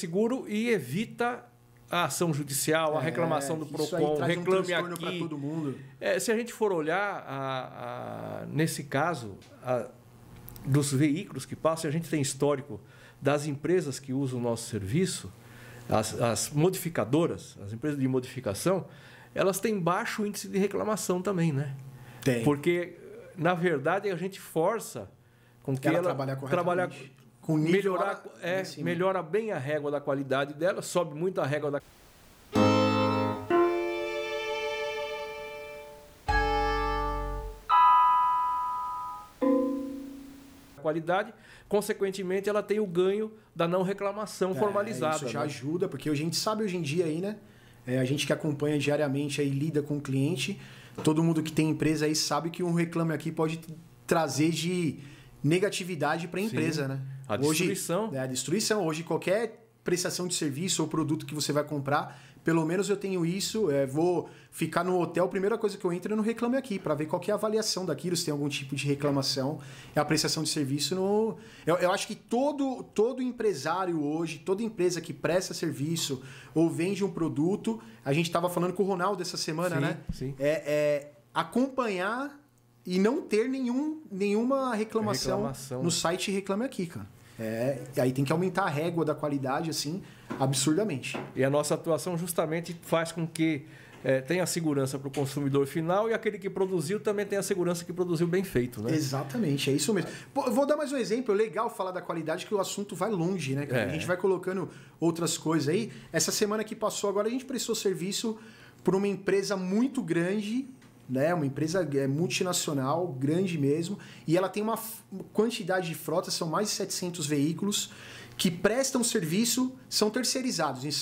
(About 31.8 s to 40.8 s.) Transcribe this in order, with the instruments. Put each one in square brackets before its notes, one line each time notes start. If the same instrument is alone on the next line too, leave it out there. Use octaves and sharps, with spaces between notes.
[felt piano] G#2 [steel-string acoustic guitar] C4 [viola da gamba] A4
[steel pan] F4 [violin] A4 D5
[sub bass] F#1 [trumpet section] D4 [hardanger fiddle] A4 [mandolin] G#5
[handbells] G#5 B5 D#6 E6
[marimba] B3 C#4 E4 B4 C5